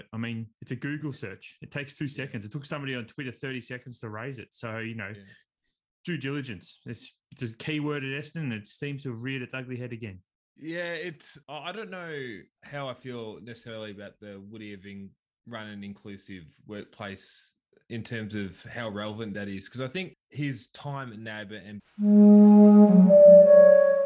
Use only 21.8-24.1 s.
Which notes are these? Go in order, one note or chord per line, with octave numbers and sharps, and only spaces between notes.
G#3
F#3
D5
C#5